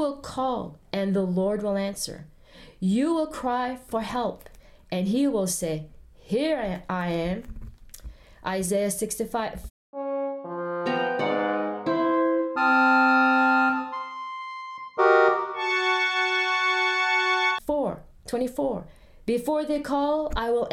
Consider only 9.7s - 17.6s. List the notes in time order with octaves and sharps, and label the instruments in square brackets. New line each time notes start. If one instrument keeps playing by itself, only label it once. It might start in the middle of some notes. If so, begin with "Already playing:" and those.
[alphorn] C#4
F3
[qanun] B3 G5 A#5
[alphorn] G#2 [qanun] D5 F#5
[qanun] E4 [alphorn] C5
[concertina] C4 A5 D#6 F6
C6
F#4 G4 A#4 D#5
[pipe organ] F#4 A5 C#6